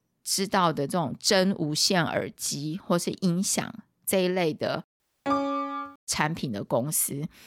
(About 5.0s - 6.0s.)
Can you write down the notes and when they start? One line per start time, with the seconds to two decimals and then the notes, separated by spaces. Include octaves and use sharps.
5.26 C#4 D6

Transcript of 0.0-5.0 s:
知道的这种真无线耳机或是音响这一类的